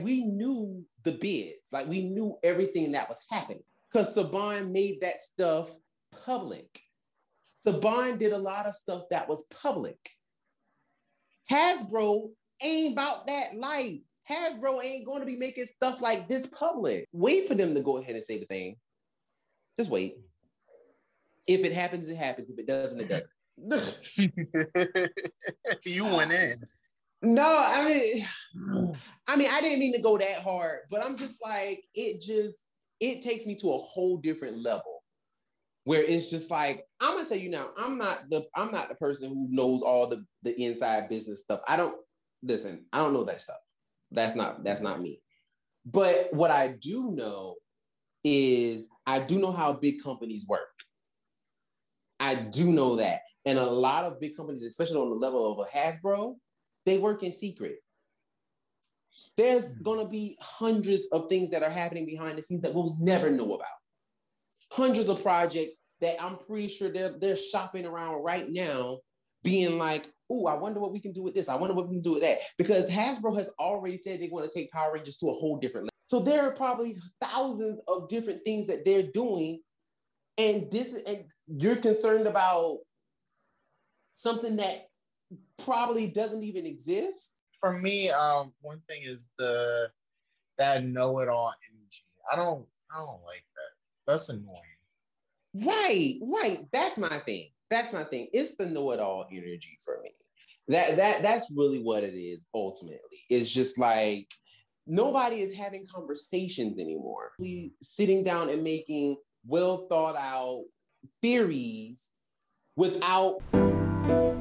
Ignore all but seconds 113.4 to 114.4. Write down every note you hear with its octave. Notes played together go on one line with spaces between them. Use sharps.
G2 E3 G3 B3
D4
B3 E4